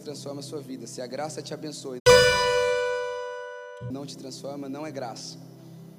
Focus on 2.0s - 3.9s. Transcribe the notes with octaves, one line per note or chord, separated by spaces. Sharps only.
B4 D5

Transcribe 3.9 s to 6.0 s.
não te transforma, não é graça.